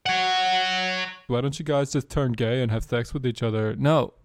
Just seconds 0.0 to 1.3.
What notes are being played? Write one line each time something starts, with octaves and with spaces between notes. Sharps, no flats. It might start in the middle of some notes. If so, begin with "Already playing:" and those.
C#5 F#5